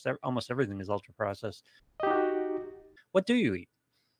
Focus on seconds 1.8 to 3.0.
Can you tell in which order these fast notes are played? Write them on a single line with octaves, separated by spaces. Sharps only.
D#5 G4 D#4 F#4